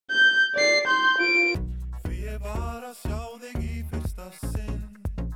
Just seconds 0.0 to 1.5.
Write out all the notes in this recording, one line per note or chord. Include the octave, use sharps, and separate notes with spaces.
G6
D5 C7
C6 G6
F4 D7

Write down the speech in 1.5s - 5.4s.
því ég var að sjá þig í fyrsta sinn.